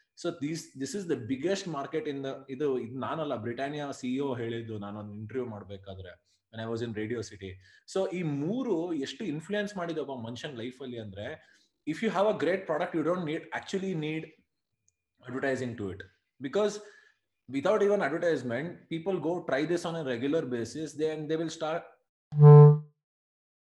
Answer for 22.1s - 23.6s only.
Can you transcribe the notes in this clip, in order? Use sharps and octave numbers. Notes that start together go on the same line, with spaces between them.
D3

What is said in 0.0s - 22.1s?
So this this is the biggest market in the ಇದು ಇದು ನಾನಲ್ಲ ಬ್ರಿಟಾನಿಯಾ ಸಿಇಒ ಹೇಳಿದ್ದು ನಾನೊಂದು ಇಂಟರ್ವ್ಯೂ ಮಾಡ್ಬೇಕಾದ್ರೆ I was in Radio City so ಈ ಮೂರು ಎಷ್ಟು ಇನ್ಫ್ಲುಯೆನ್ಸ್ ಮಾಡಿದೆ ಒಬ್ಬ ಮನುಷ್ಯನ ಲೈಫ್ ಅಲ್ಲಿ ಅಂದ್ರೆ if you have a great product you don't need actually need advertising to it because without even advertisement people go try this on a regular basis then they will start